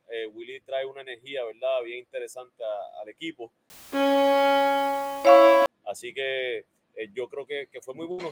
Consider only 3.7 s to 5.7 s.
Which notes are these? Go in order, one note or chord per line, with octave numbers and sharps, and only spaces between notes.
C#4
E4 C#5 F5 C#6